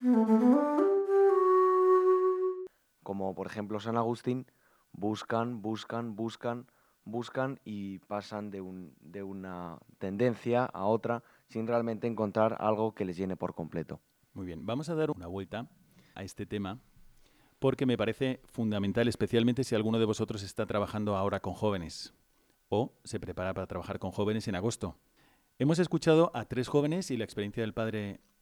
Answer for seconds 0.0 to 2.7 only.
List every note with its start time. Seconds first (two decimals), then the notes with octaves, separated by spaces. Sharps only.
0.02 B3
0.14 A3
0.26 A3
0.39 B3
0.53 D4
0.79 G4
1.05 G4
1.30 F#4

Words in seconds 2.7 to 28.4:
como por ejemplo San Agustín, buscan, buscan, buscan, buscan y pasan de, un, de una tendencia a otra sin realmente encontrar algo que les llene por completo. Muy bien, vamos a dar una vuelta a este tema porque me parece fundamental, especialmente si alguno de vosotros está trabajando ahora con jóvenes o se prepara para trabajar con jóvenes en agosto. Hemos escuchado a tres jóvenes y la experiencia del padre